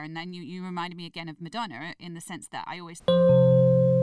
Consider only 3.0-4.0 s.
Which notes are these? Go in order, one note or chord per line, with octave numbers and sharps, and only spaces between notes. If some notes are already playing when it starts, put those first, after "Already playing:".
F3 C5
C3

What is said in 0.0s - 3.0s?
And then you, you reminded me again of Madonna in the sense that I always